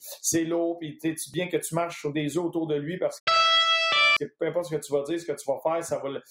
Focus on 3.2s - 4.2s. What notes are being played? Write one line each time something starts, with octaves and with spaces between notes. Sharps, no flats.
E5
D5